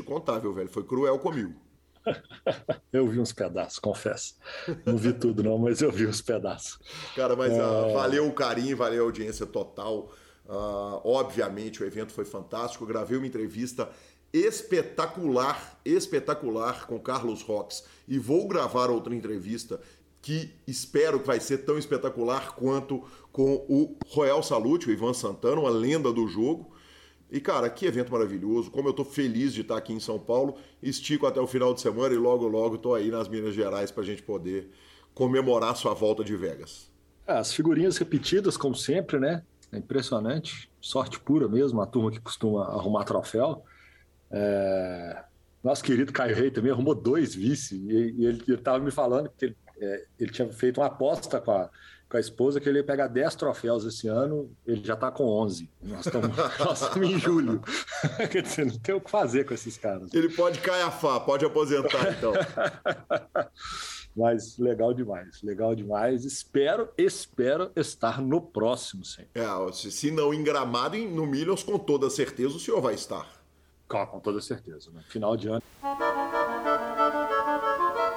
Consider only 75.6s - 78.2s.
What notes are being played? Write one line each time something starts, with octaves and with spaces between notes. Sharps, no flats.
C#4
E4 A#4 D5
C#4
E4 A#4 D5
A#3
D4 A4 E5
A#3
D4 A4 E5
D4
A4 C#5
D4
A4 C#5
F4
A#4 E5